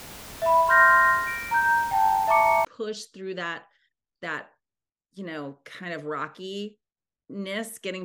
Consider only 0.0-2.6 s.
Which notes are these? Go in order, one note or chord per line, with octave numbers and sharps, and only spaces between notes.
E5 B5
C6 F6 G6 A#6
D7
A#5 G6
G5 A5
E5 A5 A#5 C#6 D6 C#7